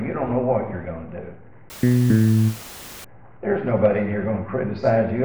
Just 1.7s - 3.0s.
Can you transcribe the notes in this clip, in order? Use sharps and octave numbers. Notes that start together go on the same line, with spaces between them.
B2
A2